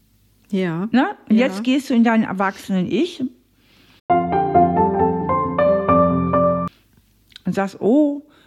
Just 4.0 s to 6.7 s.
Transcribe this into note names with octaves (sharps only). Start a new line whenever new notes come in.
F2 F4 F5
D3 G4 G5
F2 F4 F5
G3 A4 A5
G5
F2 A4 A5
D3
C5 C6
F2
D5 D6
G3
F2 D5 D6
C3
F2 D5 D6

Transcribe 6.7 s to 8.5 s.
und sagst, oh,